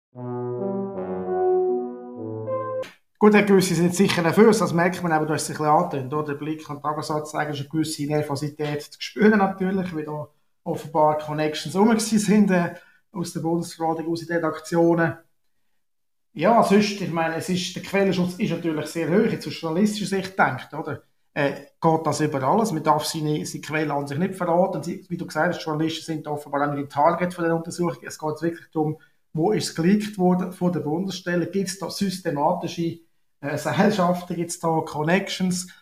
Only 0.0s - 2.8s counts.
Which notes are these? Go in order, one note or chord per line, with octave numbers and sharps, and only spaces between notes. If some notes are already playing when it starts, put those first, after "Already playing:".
B2
G3
F#2
F#4
B3
A2
C5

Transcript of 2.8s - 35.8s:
Gut, Herr gewisse sind sicher nervös, das merkt man aber, du hast es ein bisschen angetönt, Der Blick und Tagesatz zeigen ist eine gewisse Nervosität zu spüren natürlich, weil da offenbar Connections rum sind, äh, aus der Bundesverwaltung, aus den Redaktionen. Ja, sonst, ich meine, es ist, der Quellenschutz ist natürlich sehr hoch, jetzt aus journalistischer Sicht denkt, oder? äh, geht das über alles. Man darf seine, seine Quellen an sich nicht verraten. Sie, wie du gesagt hast, Journalisten sind offenbar auch nicht Target von der Untersuchung. Es geht wirklich darum, wo ist es geleakt worden von der Bundesstelle? Gibt es da systematische äh, Seilschaften, gibt es da Connections?